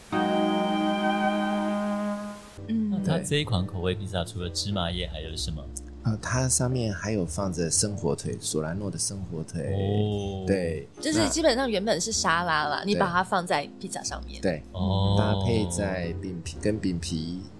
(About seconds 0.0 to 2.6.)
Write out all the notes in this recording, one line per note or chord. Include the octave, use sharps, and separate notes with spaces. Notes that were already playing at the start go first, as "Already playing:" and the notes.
F#3 G#3 A#3 D#4 F#4 G5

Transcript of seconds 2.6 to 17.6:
嗯，那它这一款口味披萨除了芝麻叶还有什么？啊，它上面还有放着生火腿，索兰诺的生火腿。哦，对，就是基本上原本是沙拉啦，你把它放在披萨上面，对，哦，搭配在饼皮跟饼皮